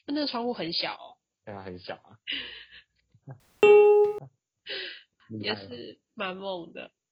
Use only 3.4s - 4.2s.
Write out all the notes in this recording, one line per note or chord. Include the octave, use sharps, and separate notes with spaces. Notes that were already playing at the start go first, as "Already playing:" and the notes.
G#4